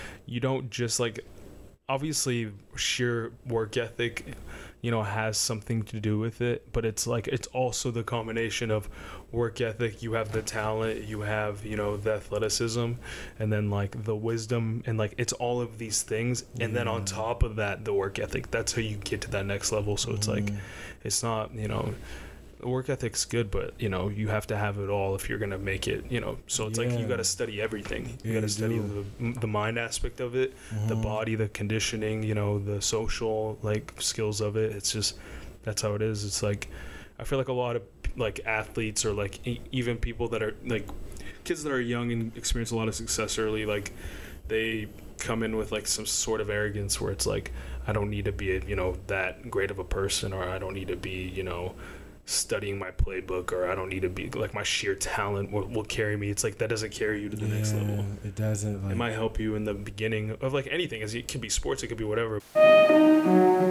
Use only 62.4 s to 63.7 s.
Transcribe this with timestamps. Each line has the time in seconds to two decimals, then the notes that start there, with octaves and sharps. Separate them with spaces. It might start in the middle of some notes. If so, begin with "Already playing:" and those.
62.57 D#5
62.92 D#4
63.28 F#3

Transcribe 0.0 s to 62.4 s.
you don't just like obviously sheer work ethic you know has something to do with it but it's like it's also the combination of work ethic you have the talent you have you know the athleticism and then like the wisdom and like it's all of these things. And then on top of that the work ethic that's how you get to that next level. So it's like mm, it's not you know work ethic's good but you know you have to have it all if you're gonna make it you know? So it's like you got to study everything. You Yeah, got to study do. the, the mind aspect of it the mhm. body the conditioning you know the social like skills of it. It's just that's how it is. It's like i feel like a lot of like athletes or like e- even people that are like kids that are young and experience a lot of success early like they come in with like some sort of arrogance where it's like i don't need to be a you know that great of a person or i don't need to be you know studying my playbook or I don't need to be like my sheer talent will, will carry me. It's like that doesn't carry you to the next level. It doesn't. Like, It might help you in the beginning of like anything. As it could be sports, it could be whatever.